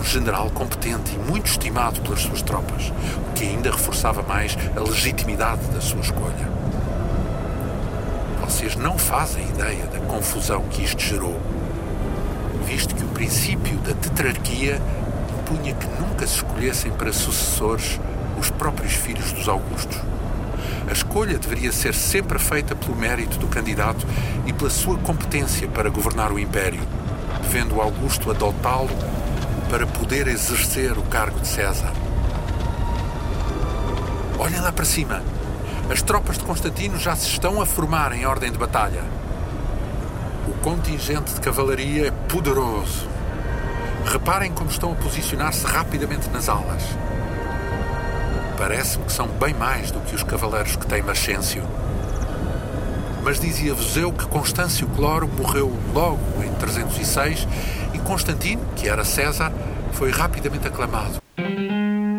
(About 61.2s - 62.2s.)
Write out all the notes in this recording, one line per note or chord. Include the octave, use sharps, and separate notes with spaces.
F3
G3
G3
G#3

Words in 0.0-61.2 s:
general competente e muito estimado pelas suas tropas, o que ainda reforçava mais a legitimidade da sua escolha. Vocês não fazem ideia da confusão que isto gerou, visto que o princípio da tetrarquia impunha que nunca se escolhessem para sucessores os próprios filhos dos Augustos. A escolha deveria ser sempre feita pelo mérito do candidato e pela sua competência para governar o império vendo Augusto adotá-lo para poder exercer o cargo de César. Olhem lá para cima. As tropas de Constantino já se estão a formar em ordem de batalha. O contingente de cavalaria é poderoso. Reparem como estão a posicionar-se rapidamente nas alas. Parece-me que são bem mais do que os cavaleiros que tem Maxêncio. Mas dizia-vos eu que Constâncio Cloro morreu logo em 306 e Constantino, que era César, foi rapidamente aclamado